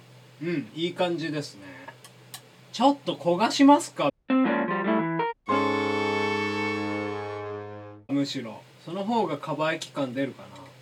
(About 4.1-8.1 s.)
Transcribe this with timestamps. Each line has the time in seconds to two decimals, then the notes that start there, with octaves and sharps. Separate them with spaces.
4.30 C4
4.44 G#2 F3 A#3 C#4 D5
4.68 F3 G3
4.84 G3 A3 E4
4.99 E3
5.19 A#4
5.49 G#2 C#4 A4 C5 C#6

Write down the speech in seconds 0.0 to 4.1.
ど。うんいい感じですね。ちょっと焦がしますか？